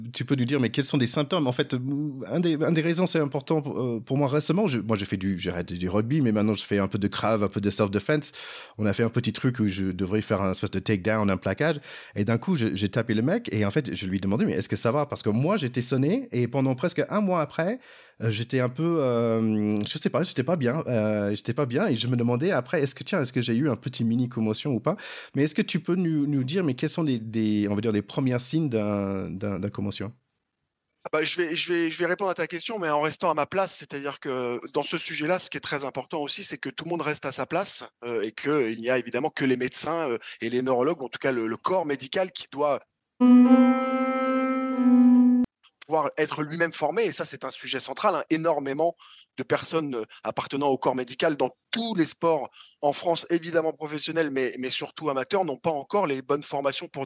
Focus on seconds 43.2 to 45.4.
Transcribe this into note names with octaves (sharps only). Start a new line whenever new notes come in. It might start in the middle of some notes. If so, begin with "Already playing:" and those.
Already playing: B3
C4
B3